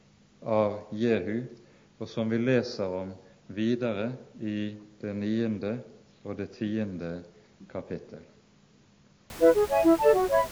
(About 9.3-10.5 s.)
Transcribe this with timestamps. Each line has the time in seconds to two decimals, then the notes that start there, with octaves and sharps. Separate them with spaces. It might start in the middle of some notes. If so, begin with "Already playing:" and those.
9.39 E4 B4
9.54 G#4
9.69 C#5 E5 G#5
9.84 E4
9.99 A4 D5 A5
10.14 F#4
10.29 C#5 E5 B5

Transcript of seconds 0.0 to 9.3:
av Jehu, og som vi leser om videre i det niende og det tiende kapittel.